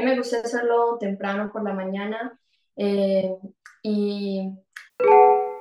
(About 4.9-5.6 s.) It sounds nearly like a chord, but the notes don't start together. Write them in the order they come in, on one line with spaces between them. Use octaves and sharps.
B4 G#4 A5 F#5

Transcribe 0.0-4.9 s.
mí me gusta hacerlo temprano por la mañana eh, y